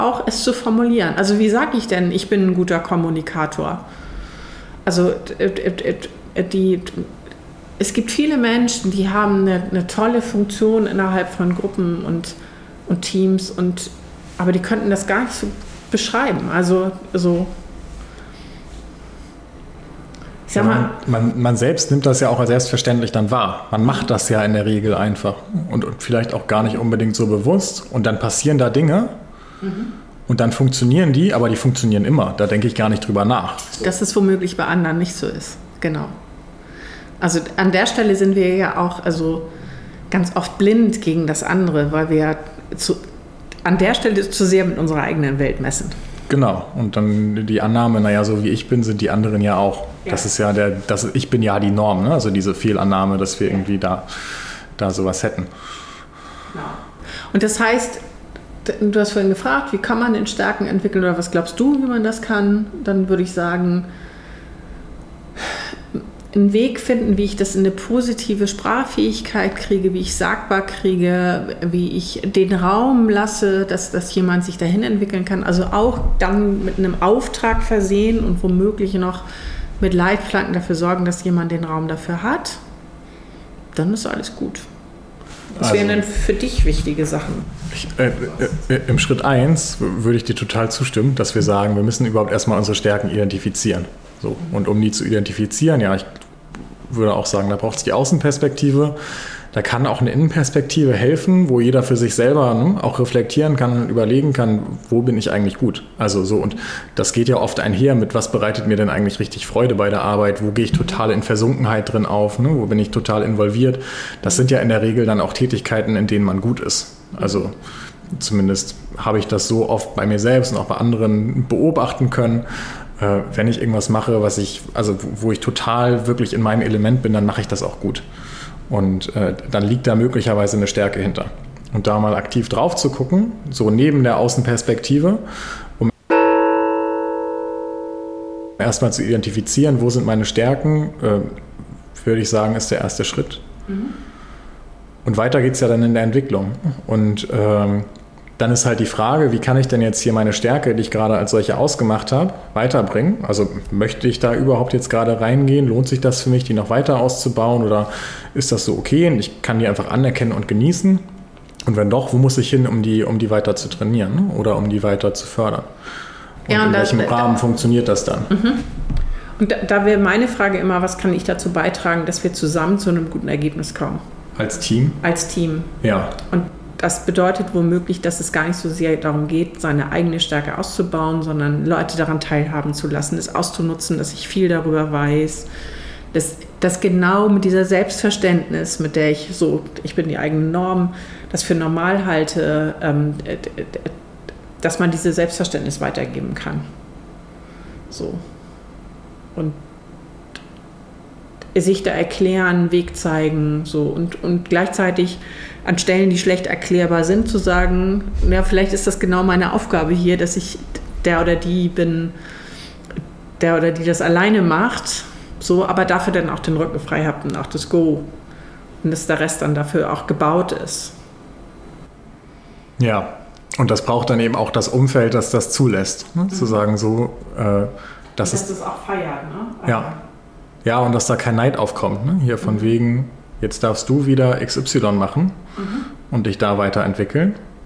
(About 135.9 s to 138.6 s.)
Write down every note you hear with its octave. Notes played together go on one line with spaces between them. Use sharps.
E4 A4 B4 C#5 A5 A#5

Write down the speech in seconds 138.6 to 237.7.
erstmal zu identifizieren, wo sind meine Stärken, äh, würde ich sagen, ist der erste Schritt. Mhm. Und weiter geht es ja dann in der Entwicklung. Und ähm, dann ist halt die Frage, wie kann ich denn jetzt hier meine Stärke, die ich gerade als solche ausgemacht habe, weiterbringen? Also möchte ich da überhaupt jetzt gerade reingehen? Lohnt sich das für mich, die noch weiter auszubauen? Oder ist das so okay und ich kann die einfach anerkennen und genießen? Und wenn doch, wo muss ich hin, um die, um die weiter zu trainieren oder um die weiter zu fördern? Und ja, und in das, welchem Rahmen da, funktioniert das dann? Mhm. Und da, da wäre meine Frage immer, was kann ich dazu beitragen, dass wir zusammen zu einem guten Ergebnis kommen? Als Team? Als Team. Ja. Und das bedeutet womöglich, dass es gar nicht so sehr darum geht, seine eigene Stärke auszubauen, sondern Leute daran teilhaben zu lassen, es auszunutzen, dass ich viel darüber weiß, dass, dass genau mit dieser Selbstverständnis, mit der ich so, ich bin die eigene Norm, das für normal halte, ähm, dass man diese Selbstverständnis weitergeben kann. So. Und sich da erklären, Weg zeigen, so und, und gleichzeitig an Stellen, die schlecht erklärbar sind, zu sagen, ja, vielleicht ist das genau meine Aufgabe hier, dass ich der oder die bin, der oder die das alleine macht, so, aber dafür dann auch den Rücken frei habt und auch das Go. Und dass der Rest dann dafür auch gebaut ist. Ja, und das braucht dann eben auch das Umfeld, das das zulässt. Ne? Mhm. Zu sagen, so, äh, das dass ist. das auch feiert, ne? ja. Ja, und dass da kein Neid aufkommt. Ne? Hier von mhm. wegen, jetzt darfst du wieder XY machen mhm. und dich da weiterentwickeln.